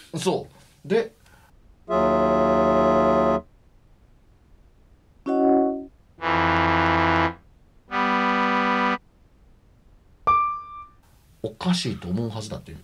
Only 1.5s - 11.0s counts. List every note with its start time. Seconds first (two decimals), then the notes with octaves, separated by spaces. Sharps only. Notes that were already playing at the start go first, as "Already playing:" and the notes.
1.90 D#2 F#3 F4 G#4 E5
5.26 C#4 E4 F#4 C#5 D#5 F#5
6.20 F2 E3
7.90 G3 B3
10.27 D6